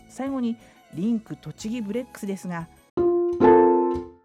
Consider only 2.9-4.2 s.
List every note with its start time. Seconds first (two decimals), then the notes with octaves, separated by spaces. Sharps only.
2.97 F4
3.40 C4 F4 A4 A#4 A5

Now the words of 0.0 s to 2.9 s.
最後にリンク栃木ブレックスですが